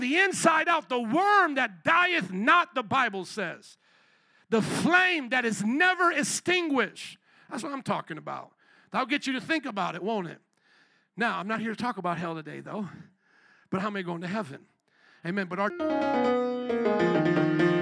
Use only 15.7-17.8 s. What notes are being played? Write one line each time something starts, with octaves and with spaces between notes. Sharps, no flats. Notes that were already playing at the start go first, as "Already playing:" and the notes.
Already playing: F4
D#4
C#4
C#4
B3
B3
A#3
G#3
F3
D#3
F3
D#3
F3